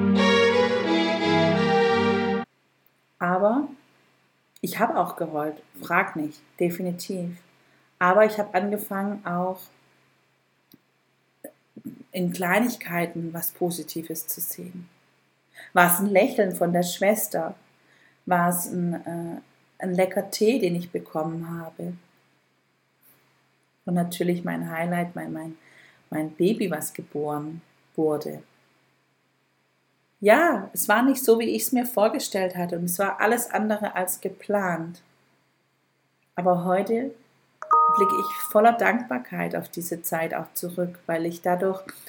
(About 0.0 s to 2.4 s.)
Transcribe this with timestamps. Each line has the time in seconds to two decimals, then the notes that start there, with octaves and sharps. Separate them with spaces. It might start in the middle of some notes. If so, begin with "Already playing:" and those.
Already playing: G2 G3 A#3
0.18 A#4 C#5
0.52 A#2 G3 A#3 G#4 B4
0.86 E4 G#4
1.21 G2 E3 A#3 E4 G#4
1.55 G4 A#4
1.90 G2 G3 A#3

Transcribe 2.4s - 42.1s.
Aber ich habe auch geheult, frag nicht, definitiv. Aber ich habe angefangen auch in Kleinigkeiten was Positives zu sehen. War es ein Lächeln von der Schwester? War es ein, äh, ein lecker Tee, den ich bekommen habe? Und natürlich mein Highlight, mein, mein, mein Baby, was geboren wurde. Ja, es war nicht so, wie ich es mir vorgestellt hatte und es war alles andere als geplant. Aber heute blicke ich voller Dankbarkeit auf diese Zeit auch zurück, weil ich dadurch